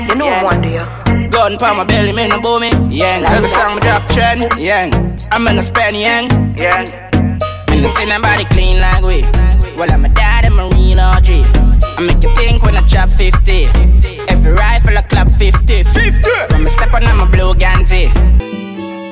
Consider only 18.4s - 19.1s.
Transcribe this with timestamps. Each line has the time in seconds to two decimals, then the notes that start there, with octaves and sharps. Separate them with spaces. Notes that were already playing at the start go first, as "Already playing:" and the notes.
Already playing: A2 G4 B4
18.52 G3
18.76 E4 A4 C#5